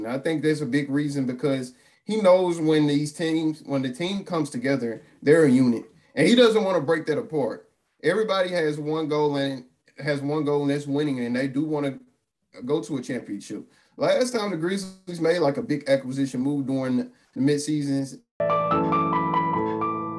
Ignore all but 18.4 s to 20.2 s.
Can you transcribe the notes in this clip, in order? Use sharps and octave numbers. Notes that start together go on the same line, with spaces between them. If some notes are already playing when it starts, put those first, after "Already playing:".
Already playing: A2 E3 A3 D5 E5
D6
F#2 E3 A3 E6
D6
B5
B5
A2 E3 A3 B5
D6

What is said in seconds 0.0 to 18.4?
I think that's a big reason because he knows when these teams when the team comes together, they're a unit, and he doesn't want to break that apart everybody has one goal and has one goal and that's winning, and they do want to go to a championship. Last time the Grizzlies made like a big acquisition move during the mid seasons,